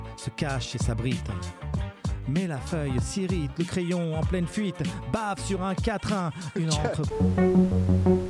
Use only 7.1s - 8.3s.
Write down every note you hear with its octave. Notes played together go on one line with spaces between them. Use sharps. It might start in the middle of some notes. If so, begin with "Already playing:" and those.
Already playing: A4
F#2
F#3 F#4
F#3
F#2
F#2
F#3